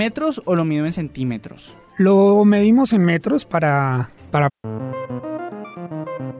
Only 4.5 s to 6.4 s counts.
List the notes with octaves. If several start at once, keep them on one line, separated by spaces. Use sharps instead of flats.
A2
C3
C5
B2
D#4
F4
G#3
D6
F3
D#3
C5
C3